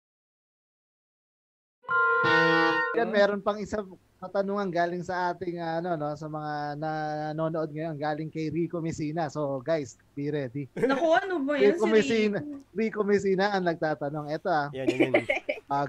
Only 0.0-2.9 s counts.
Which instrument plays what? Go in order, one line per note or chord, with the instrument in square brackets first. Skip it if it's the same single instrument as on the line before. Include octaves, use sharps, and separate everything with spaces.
[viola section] A#4 B4 [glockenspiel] C6 F6
[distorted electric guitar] E3 [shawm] A#5 [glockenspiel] F#6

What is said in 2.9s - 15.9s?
kan meron pang isang katanungan galing sa ating ano no sa mga nanonood ngayon galing kay Rico Messina. So guys, be ready. Naku, ano ba yan Rico si Messina, Rico? Messina ang nagtatanong. Ito ah, Yan, yan, yan. ah,